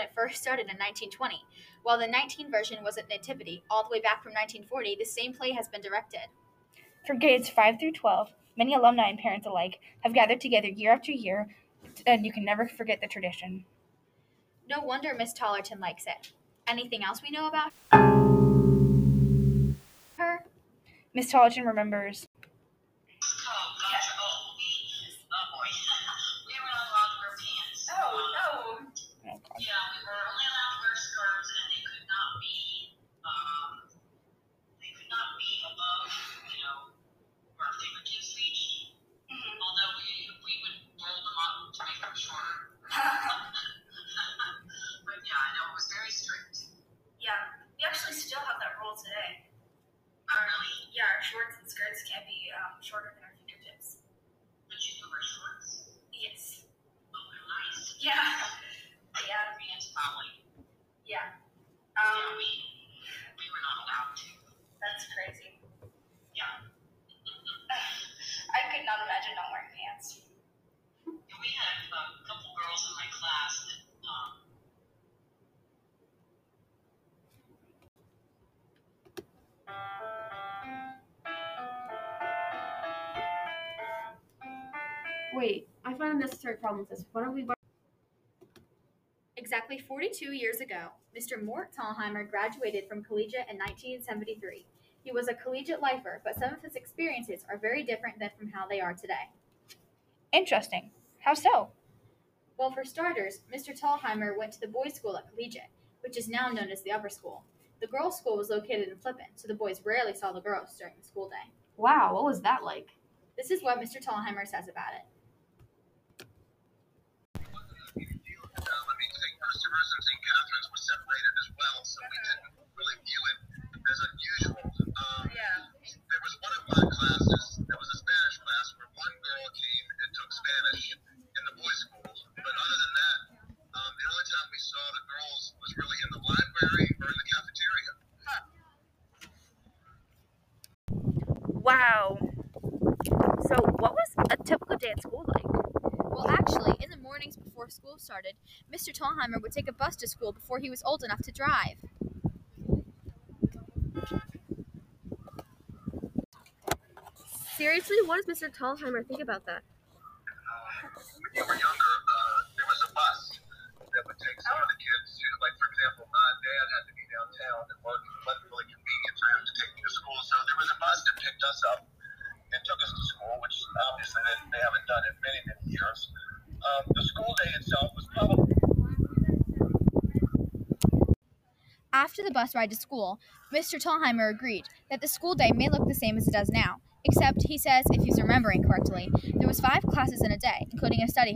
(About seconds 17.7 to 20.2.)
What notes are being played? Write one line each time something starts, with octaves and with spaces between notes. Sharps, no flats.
C#2 C3 G3 G#4 A5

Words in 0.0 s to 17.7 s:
it first started in 1920. While the 19 version was at Nativity, all the way back from 1940, the same play has been directed. For grades 5 through 12, many alumni and parents alike have gathered together year after year, and you can never forget the tradition. No wonder Miss Tolerton likes it. Anything else we know about